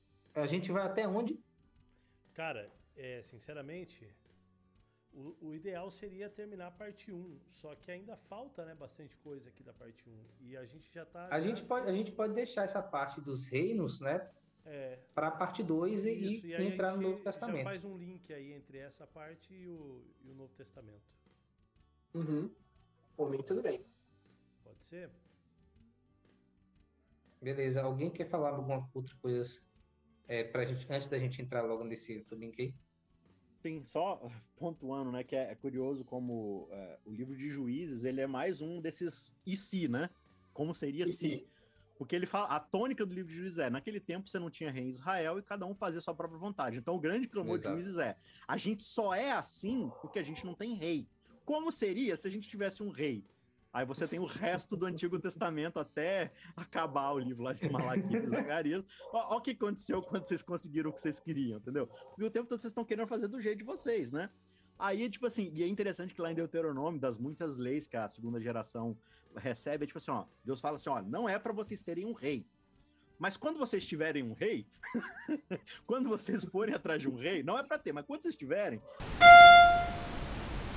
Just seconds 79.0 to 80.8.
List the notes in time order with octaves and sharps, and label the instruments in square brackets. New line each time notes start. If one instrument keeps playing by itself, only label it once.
[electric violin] F5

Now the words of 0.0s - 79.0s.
A gente vai até onde? Cara, é, sinceramente, o, o, ideal seria terminar a parte 1, só que ainda falta né, bastante coisa aqui da parte 1. E a gente já tá. A, já... Gente, pode, a gente pode deixar essa parte dos reinos, né? É, para a parte 2 e, e, e entrar no Novo Testamento. Já faz um link aí entre essa parte e o, e o Novo Testamento. Uhum. Por mim, tudo bem. Pode ser? Beleza. Alguém quer falar alguma outra coisa é, pra gente, antes da gente entrar logo nesse link aí? Sim, só pontuando, né, que é, é curioso como é, o livro de Juízes, ele é mais um desses e se, né? Como seria se? Porque ele fala, a tônica do livro de Juízes é, naquele tempo você não tinha rei em Israel e cada um fazia sua própria vontade. Então o grande clamor Exato. de Juízes é, a gente só é assim porque a gente não tem rei. Como seria se a gente tivesse um rei? Aí você tem o resto do Antigo Testamento até acabar o livro lá de Malaquias e Zacarias. Olha o que aconteceu quando vocês conseguiram o que vocês queriam, entendeu? Porque o tempo todo vocês estão querendo fazer do jeito de vocês, né? Aí, tipo assim, e é interessante que lá em Deuteronômio, das muitas leis que a segunda geração recebe, é tipo assim, ó, Deus fala assim, ó, não é para vocês terem um rei. Mas quando vocês tiverem um rei, quando vocês forem atrás de um rei, não é para ter, mas quando vocês tiverem,